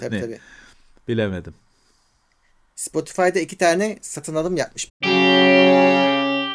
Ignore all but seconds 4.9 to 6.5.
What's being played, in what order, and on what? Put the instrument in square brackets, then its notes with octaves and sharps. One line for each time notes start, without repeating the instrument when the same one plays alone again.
[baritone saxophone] C#3 [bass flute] F#3 [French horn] C#4 [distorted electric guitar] G4